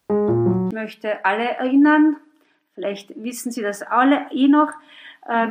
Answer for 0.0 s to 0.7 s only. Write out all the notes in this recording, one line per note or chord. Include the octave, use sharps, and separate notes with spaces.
G#3
A#2
F#3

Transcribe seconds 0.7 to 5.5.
möchte alle erinnern, vielleicht wissen Sie das alle eh noch, äh,